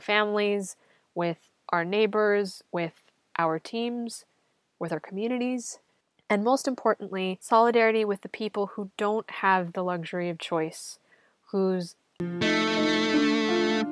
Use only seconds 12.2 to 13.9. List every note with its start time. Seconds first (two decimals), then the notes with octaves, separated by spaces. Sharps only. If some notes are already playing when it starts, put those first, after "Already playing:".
Already playing: F3
12.42 A3 D#4
12.77 D#4
13.13 D4
13.49 F4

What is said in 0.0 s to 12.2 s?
families, with our neighbors, with our teams, with our communities, and most importantly, solidarity with the people who don't have the luxury of choice, whose